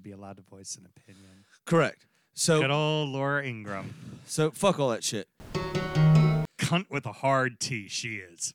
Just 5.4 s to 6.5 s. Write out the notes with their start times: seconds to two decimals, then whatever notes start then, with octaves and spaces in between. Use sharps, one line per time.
5.55 F#3
5.75 F#3
5.95 D#3
6.15 A3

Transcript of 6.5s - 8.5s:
cunt with a hard T. She is.